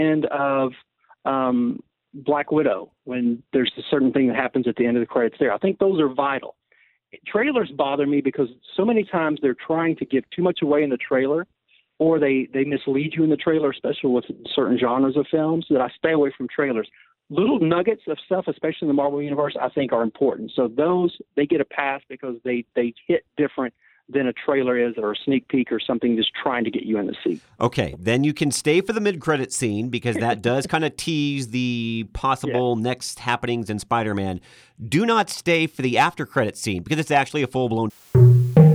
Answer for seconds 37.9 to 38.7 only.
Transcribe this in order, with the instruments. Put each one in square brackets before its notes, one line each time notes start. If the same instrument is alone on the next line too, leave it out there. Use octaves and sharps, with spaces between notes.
[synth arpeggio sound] B2
D#3